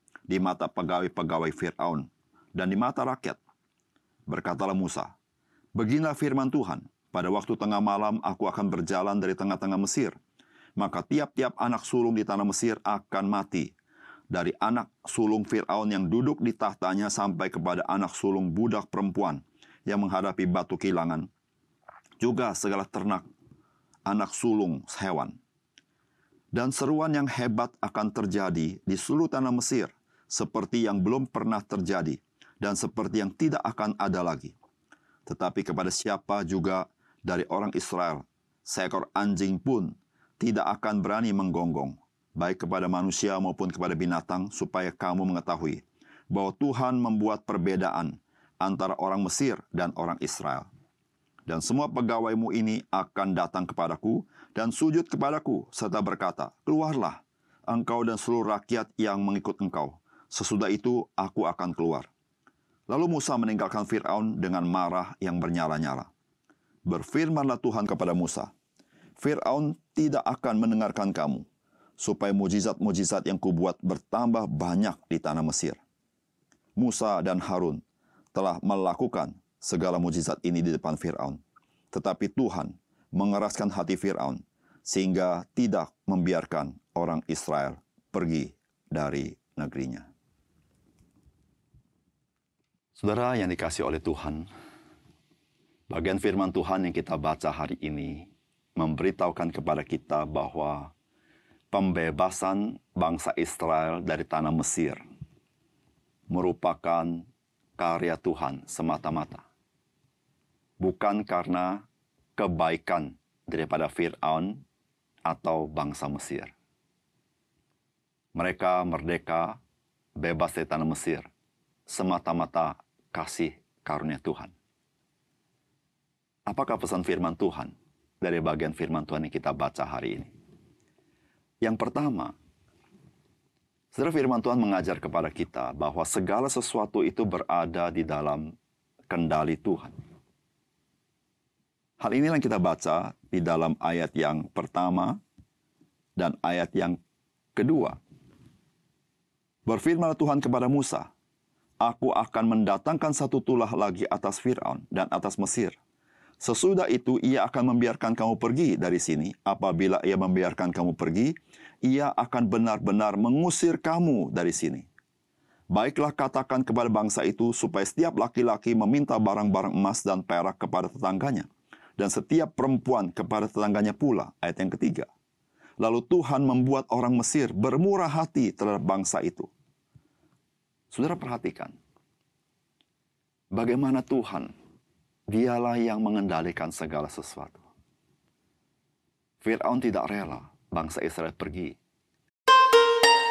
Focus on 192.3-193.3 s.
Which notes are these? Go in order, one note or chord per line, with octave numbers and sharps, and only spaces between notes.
C5
A#4
A#5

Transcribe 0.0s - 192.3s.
di mata pegawai-pegawai Fir'aun, dan di mata rakyat. Berkatalah Musa, Beginilah firman Tuhan, pada waktu tengah malam aku akan berjalan dari tengah-tengah Mesir, maka tiap-tiap anak sulung di tanah Mesir akan mati. Dari anak sulung Fir'aun yang duduk di tahtanya sampai kepada anak sulung budak perempuan yang menghadapi batu kilangan. Juga segala ternak, anak sulung hewan. Dan seruan yang hebat akan terjadi di seluruh tanah Mesir, seperti yang belum pernah terjadi, dan seperti yang tidak akan ada lagi. Tetapi kepada siapa juga dari orang Israel, seekor anjing pun tidak akan berani menggonggong, baik kepada manusia maupun kepada binatang, supaya kamu mengetahui bahwa Tuhan membuat perbedaan antara orang Mesir dan orang Israel. Dan semua pegawaimu ini akan datang kepadaku dan sujud kepadaku, serta berkata, Keluarlah, engkau dan seluruh rakyat yang mengikut engkau. Sesudah itu aku akan keluar. Lalu Musa meninggalkan Fir'aun dengan marah yang bernyala-nyala. Berfirmanlah Tuhan kepada Musa, Fir'aun tidak akan mendengarkan kamu, supaya mujizat-mujizat yang kubuat bertambah banyak di tanah Mesir. Musa dan Harun telah melakukan segala mujizat ini di depan Fir'aun. Tetapi Tuhan mengeraskan hati Fir'aun sehingga tidak membiarkan orang Israel pergi dari negerinya. Saudara yang dikasih oleh Tuhan, bagian firman Tuhan yang kita baca hari ini memberitahukan kepada kita bahwa pembebasan bangsa Israel dari tanah Mesir merupakan karya Tuhan semata-mata. Bukan karena kebaikan daripada Fir'aun atau bangsa Mesir. Mereka merdeka, bebas dari tanah Mesir, semata-mata kasih karunia Tuhan. Apakah pesan firman Tuhan? dari bagian firman Tuhan yang kita baca hari ini. Yang pertama, Saudara firman Tuhan mengajar kepada kita bahwa segala sesuatu itu berada di dalam kendali Tuhan. Hal inilah yang kita baca di dalam ayat yang pertama Dan ayat yang kedua, Berfirmanlah Tuhan kepada Musa, Aku akan mendatangkan satu tulah lagi atas Fir'aun dan atas Mesir. Sesudah itu ia akan membiarkan kamu pergi dari sini. Apabila ia membiarkan kamu pergi, ia akan benar-benar mengusir kamu dari sini. Baiklah katakan kepada bangsa itu supaya setiap laki-laki meminta barang-barang emas dan perak kepada tetangganya. Dan setiap perempuan kepada tetangganya pula. Ayat yang ketiga. Lalu Tuhan membuat orang Mesir bermurah hati terhadap bangsa itu Saudara perhatikan, bagaimana Tuhan, dialah yang mengendalikan segala sesuatu. Fir'aun tidak rela bangsa Israel pergi.